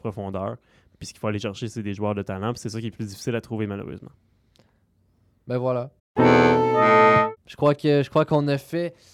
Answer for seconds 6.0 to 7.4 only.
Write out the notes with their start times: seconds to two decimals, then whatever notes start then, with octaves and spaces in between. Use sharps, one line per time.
6.18 E2 B2 C4 D#4 A4
6.77 A2 D#5